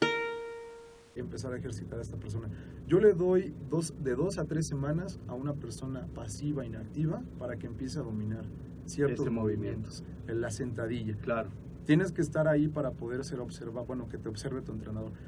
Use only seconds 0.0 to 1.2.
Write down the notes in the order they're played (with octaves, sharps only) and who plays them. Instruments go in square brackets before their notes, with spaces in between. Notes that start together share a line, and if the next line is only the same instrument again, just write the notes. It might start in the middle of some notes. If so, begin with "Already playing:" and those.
[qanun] A#4